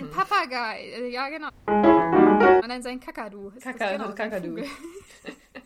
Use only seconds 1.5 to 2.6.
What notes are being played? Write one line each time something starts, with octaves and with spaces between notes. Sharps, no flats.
G#3
C#4 E4 G#4
E3
G3 A#3 D#4 F#4
G#3
C#4 F#4 A#4